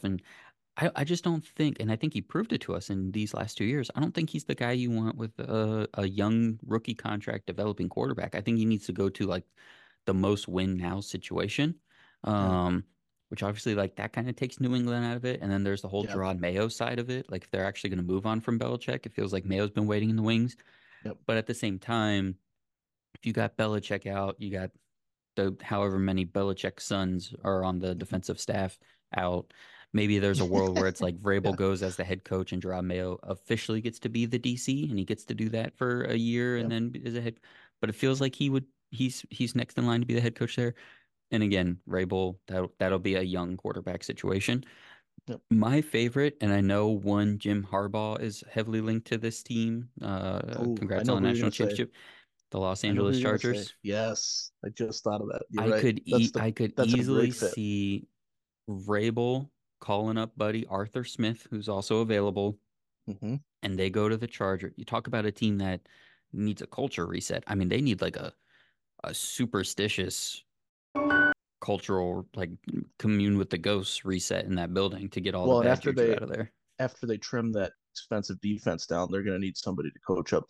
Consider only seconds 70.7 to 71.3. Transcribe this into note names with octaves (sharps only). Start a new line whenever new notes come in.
D4 C#6
F#6